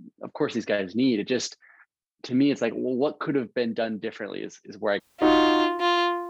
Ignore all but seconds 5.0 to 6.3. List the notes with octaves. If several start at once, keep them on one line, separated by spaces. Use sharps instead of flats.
D#4 F4 F#4
F4